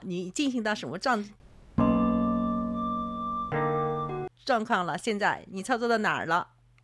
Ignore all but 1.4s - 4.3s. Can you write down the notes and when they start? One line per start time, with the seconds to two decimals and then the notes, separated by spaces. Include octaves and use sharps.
1.78 B1 A#3 C#4 D#5 C6 D6
2.73 D6
3.52 D3 A#3 D#4 A#4 F5 G5
4.09 F#4 F#5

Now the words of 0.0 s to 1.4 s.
你进行到什么状